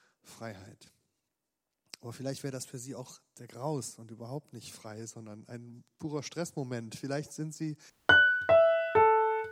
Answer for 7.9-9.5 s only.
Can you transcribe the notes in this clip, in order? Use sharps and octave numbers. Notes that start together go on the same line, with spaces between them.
F#6
E5
A4